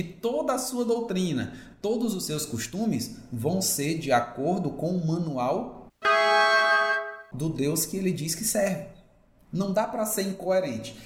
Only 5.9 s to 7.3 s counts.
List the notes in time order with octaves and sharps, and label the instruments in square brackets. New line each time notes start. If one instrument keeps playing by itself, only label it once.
[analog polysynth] G#4 [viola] E5 C#6 [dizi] G6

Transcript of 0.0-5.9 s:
toda a sua doutrina, todos os seus costumes vão ser de acordo com o manual